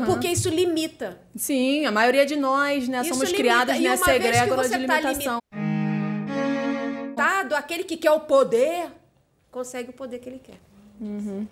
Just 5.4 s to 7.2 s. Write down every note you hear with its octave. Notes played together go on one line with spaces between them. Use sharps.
D#3 G#3
A#3 C#4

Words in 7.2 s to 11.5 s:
limitado, aquele que quer o poder consegue o poder que ele quer. Uhum.